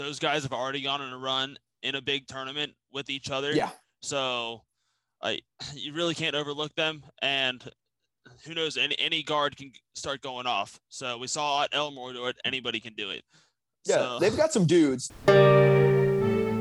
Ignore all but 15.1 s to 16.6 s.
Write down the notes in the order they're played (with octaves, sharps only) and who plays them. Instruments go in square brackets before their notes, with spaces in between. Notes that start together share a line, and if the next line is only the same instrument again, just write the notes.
[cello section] C#3 A#4 [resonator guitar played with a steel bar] G3
[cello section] A2 A4